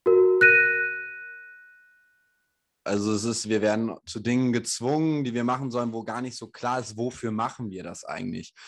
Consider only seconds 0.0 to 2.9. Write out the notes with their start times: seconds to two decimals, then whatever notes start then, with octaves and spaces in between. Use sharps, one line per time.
0.06 F#4 A#4
0.41 F#6 A#6 D#7